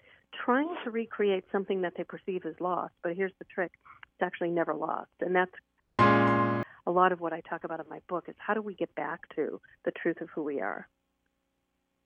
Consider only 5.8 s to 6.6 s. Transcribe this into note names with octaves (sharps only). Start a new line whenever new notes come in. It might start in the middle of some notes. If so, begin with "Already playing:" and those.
A#2 G#3 C#4 C6
C6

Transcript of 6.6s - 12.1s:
a lot of what I talk about in my book is how do we get back to the truth of who we are.